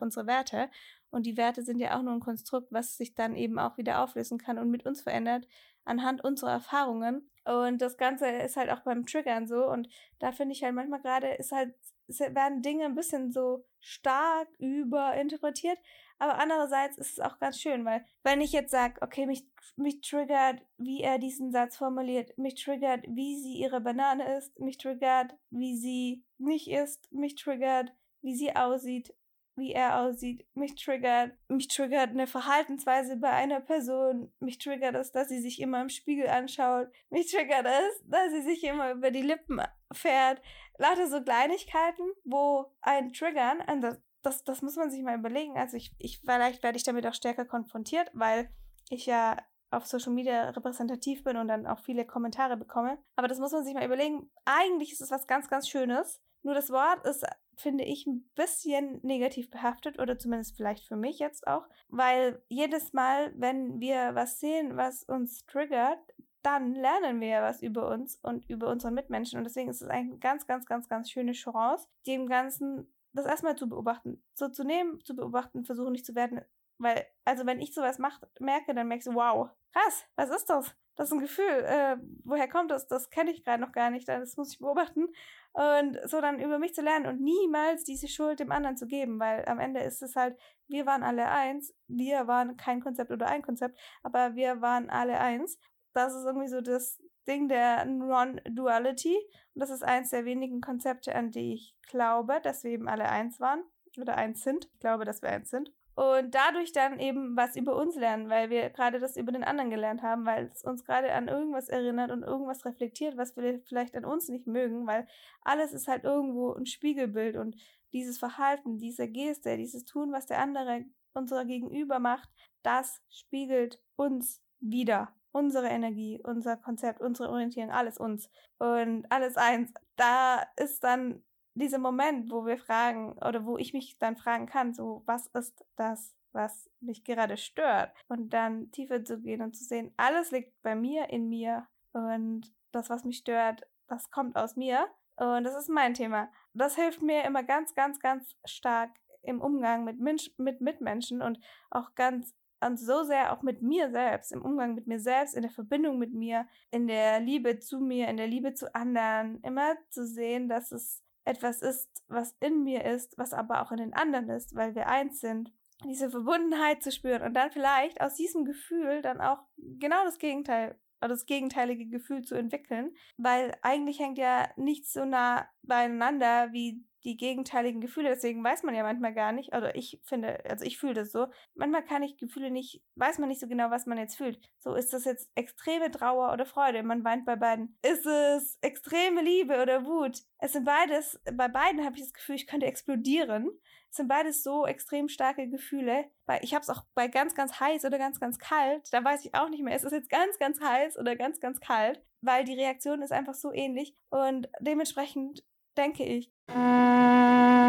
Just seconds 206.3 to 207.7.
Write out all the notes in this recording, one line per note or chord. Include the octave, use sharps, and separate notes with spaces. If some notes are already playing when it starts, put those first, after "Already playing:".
B3